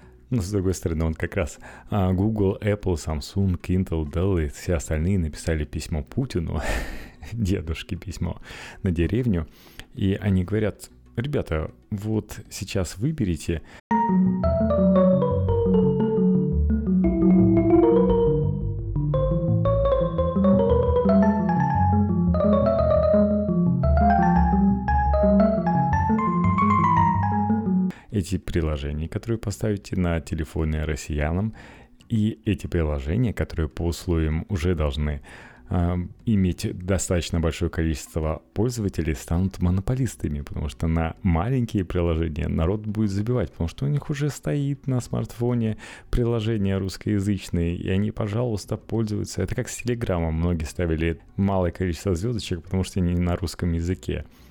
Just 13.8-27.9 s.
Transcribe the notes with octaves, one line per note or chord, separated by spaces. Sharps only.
A3 A#5
F#3
B2
E2 E5
A3
D5
F#3
F#3 C#5
C#3
B4
F#2
G#1 A#4
F#3
A4
C#3
A3 A4
F#3
D3
D2
A3
F#3
B1 E4
F#3
E4
A2
B1 E4
B1 F4
A#4
F#3 B4
G#1 A#4
D3
G2
G#1
G#1
D3
A1 C5
E3
A2
A1 C#5
A1 C#5
C5
E3
E2 C5
G3
C#5
B2
A#4
E2 B4
B4
E2
B4
G3 E5
G#3 A5
F3
G#5
C#3 A5
F#2 G#5
G#3
F3
E2
D#5
G#3 D5
C#5
B2 E5
E2 D#5
D5
E2
D#5
G#3
G#3
F3
C3
D2 E5
G#3 F5
G5
F3 A5
C#2 G#5
G3
B2
C#2 G#5
C#2
D#5
G3
A3 E5
F3
G#5
C#3
F2 A5
A3
C6
F3
G2 C6
G#3 C#6
C6
E3
B5
G2 A#5
G2
G#5
G#3
A3
F#3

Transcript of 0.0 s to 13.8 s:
Но с другой стороны, он как раз а, Google, Apple, Samsung, Intel, Dell и все остальные написали письмо Путину, дедушке письмо на деревню, и они говорят, ребята, вот сейчас выберите